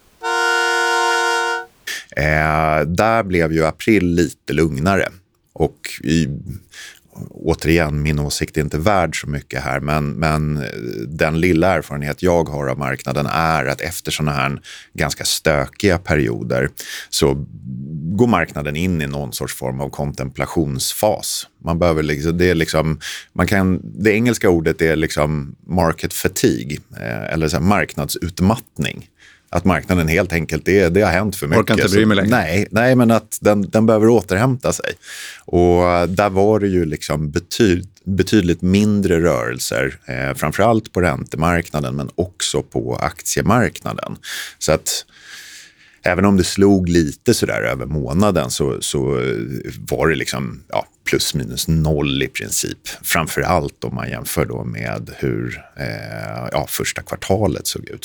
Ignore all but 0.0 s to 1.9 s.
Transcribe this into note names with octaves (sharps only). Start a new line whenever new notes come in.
F4 A#4 F#5